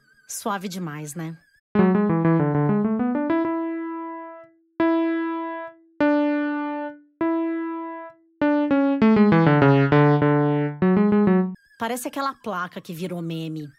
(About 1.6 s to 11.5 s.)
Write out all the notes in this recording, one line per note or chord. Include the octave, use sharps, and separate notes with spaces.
G#3
F#3
G#3
E3
E3
D3
D3
G#3
A3
B3
D4
E4
E4
E4
D4
E4
D4
C#4
A3
G#3
E3
D3
C#3
D3
D3
F#3
G#3
G#3
F#3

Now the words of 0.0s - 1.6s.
Suave demais, né?